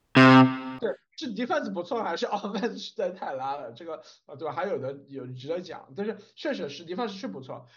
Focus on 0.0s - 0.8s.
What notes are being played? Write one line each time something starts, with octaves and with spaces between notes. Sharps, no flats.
C3